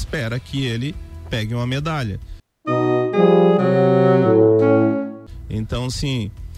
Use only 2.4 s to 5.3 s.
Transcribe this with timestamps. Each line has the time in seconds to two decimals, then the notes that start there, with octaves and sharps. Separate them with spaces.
2.67 B2 D#4 D#5
3.13 F3 G3 G#4
3.59 C3 F#3
4.23 A2
4.61 C#4